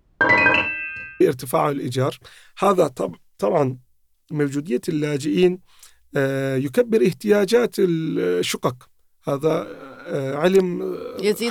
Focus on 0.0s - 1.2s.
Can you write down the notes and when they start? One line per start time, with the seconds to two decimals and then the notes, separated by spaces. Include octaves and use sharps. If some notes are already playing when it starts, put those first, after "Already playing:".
0.21 G6
0.29 B6
0.38 D#7
0.46 G6
0.54 E7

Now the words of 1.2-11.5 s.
ارتفاع الإيجار. هذا طبعا موجودية اللاجئين آه، يكبر احتياجات الشقق. هذا علم يزيد